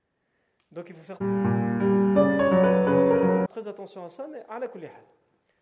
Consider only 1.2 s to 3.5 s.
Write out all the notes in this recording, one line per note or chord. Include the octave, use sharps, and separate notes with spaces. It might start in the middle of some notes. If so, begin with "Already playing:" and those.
Already playing: A#2 G3
A#2
G3
C#3 D5
C#5
F#3
B4
C#3 B4
A#4
F#3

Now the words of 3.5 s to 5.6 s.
très attention à ça, mais à la kulihal.